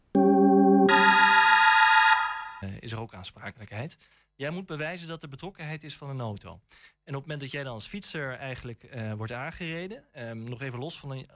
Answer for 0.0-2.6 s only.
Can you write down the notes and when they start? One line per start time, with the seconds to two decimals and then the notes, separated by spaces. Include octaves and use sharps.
0.15 G3 C#4 G4
0.89 A5 B5 D#6 F6 G#6 A#6